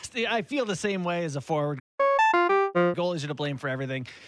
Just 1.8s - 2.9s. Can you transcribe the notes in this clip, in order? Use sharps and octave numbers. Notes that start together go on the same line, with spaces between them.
C#5
A5
F4
G4
F3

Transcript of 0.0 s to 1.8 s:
I feel the same way as a forward.